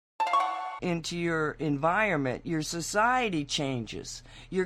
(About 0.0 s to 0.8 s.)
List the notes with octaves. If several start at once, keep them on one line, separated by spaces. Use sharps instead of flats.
A5
F5
C#6
F#5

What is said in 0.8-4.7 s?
into your environment, your society changes, your